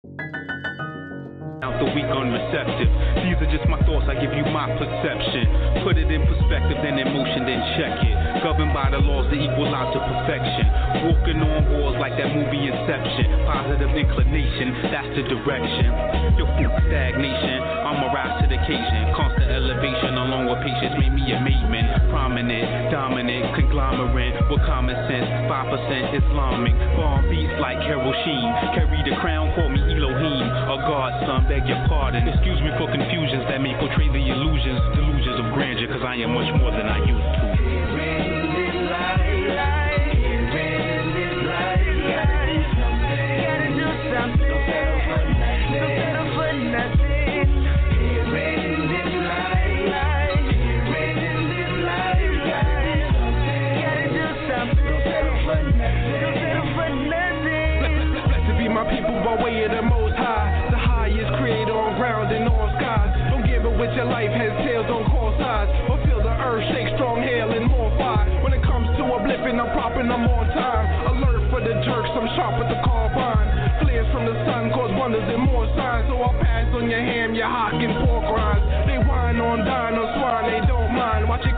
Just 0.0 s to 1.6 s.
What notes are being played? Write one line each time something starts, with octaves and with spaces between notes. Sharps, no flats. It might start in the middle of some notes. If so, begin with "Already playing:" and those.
F#1
D#3 G#6 B6
F#2 F#6 A6
F#1 F#6 A6
F#1 F#6 A6
D#3 D#6 F#6
F#2
F#1
F#1
D#3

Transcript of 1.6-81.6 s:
out the weak, unreceptive. These are just my thoughts, I give you my perception. Put it in perspective, then in motion, then check it. Governed by the laws that equal out to perfection. Walking on walls like that movie Inception. Positive inclination, that's the direction. Your food stagnation, I'ma rise to the occasion. Constant elevation along with patience made me a maidman. Prominent, dominant, conglomerate with common sense. 5% Islamic. Bomb beats like Hiroshima. Carry the crown, call me Elohim. A godson, beg your pardon. Excuse me for confusions that may portray the illusions, delusions of grandeur, cause I am much more than I used to. My people by way of the most on ground and on skies. Don't give it with your life, heads, tails, don't call sides. Or feel the earth shake, strong hail and more fire. When it comes to uplifting, I'm propping, I'm on time. Alert for the jerks, I'm sharp with the carbine. Flares from the sun cause wonders and more signs. So I'll pass on your ham, your hock and pork rinds. They whine on dine on swine, they don't mind. Watch it